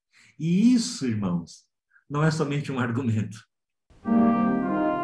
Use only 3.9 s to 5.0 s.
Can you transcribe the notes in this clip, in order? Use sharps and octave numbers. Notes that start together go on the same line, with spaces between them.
G#2 G3 A#3 G4
C2 C3 D#3 A#3
C2 C3 D#3 F4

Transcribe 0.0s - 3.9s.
E isso, irmãos, não é somente um argumento.